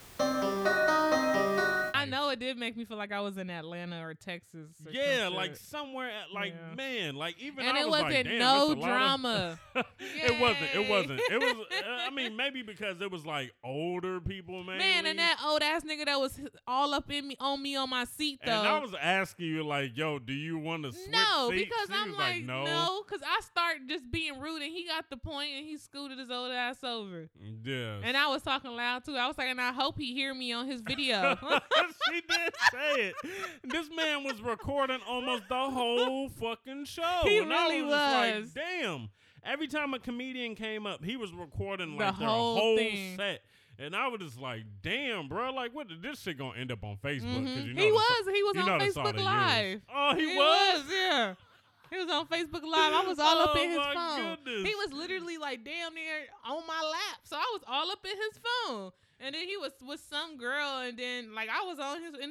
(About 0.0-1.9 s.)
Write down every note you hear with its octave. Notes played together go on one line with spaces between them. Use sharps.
C4 D5
G3
F#4 D#5
D#4
C4 D#5
G3
F#4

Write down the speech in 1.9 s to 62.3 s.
I know it did make me feel like I was in Atlanta or Texas. or Yeah, like somewhere, at, like Yeah. man, like even and I it was wasn't like, no it's a lot of- drama. it wasn't. It wasn't. It was. uh, I mean, maybe because it was like older people, man. Man, and that old ass nigga that was all up in me on me on my seat though. And I was asking you, like, yo, do you want to switch no, seats? because He I'm was like, no. no, because I start just being rude, and he got the point, and he scooted his old ass over, Yeah. and I was talking loud too. I was like, and I hope he hear me on his video. she did say it. This man was recording almost the whole fucking show. He and I really was. was. Like, Damn. Every time a comedian came up, he was recording The like their whole whole set. And I was just like, damn, bro, like, what? This shit gonna end up on Facebook? Mhm. you know he was, he was on the Facebook Live. Oh, he, was. yeah. He was on Facebook Live. I was all up Oh, in his phone. goodness. He was literally like damn near on my lap. So I was all up in his phone. And then he was with some girl, and then like I was on his in